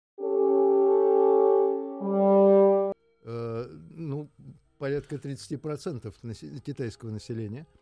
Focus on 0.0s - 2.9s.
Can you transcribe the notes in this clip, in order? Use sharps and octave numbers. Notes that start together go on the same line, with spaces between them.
C#4 G4 A4
G3